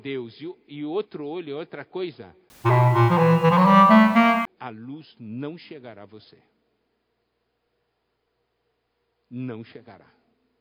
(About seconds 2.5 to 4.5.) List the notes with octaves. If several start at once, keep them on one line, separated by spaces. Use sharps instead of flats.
A#2
B2
A#2
F3
E3
E3
F3
F#3
G3
A3
A#3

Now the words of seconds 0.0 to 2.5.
Deus e outro olho em outra coisa,